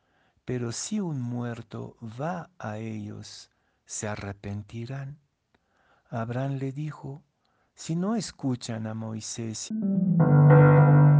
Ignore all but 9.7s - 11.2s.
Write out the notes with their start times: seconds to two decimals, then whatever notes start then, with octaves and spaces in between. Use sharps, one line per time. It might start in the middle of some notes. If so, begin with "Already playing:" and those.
9.70 A3
9.82 G3
9.95 F3
10.07 E3
10.20 G1 D3
10.50 G1
10.78 G1 D3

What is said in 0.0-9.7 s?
pero si un muerto va a ellos, ¿se arrepentirán? Abraham le dijo, si no escuchan a Moisés